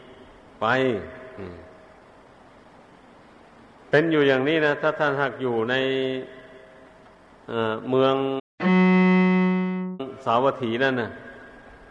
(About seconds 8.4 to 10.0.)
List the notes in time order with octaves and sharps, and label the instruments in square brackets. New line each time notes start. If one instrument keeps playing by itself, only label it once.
[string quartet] F#3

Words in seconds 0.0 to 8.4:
ไปเป็นอยู่อย่างนี้นะ ถ้าท่านหักอยู่ในเมือง